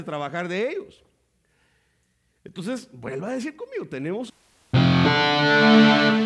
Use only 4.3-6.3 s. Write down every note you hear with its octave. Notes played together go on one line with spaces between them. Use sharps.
C3 F3
D4 A4
A3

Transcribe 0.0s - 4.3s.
trabajar de ellos. Entonces, vuelvo a decir conmigo, tenemos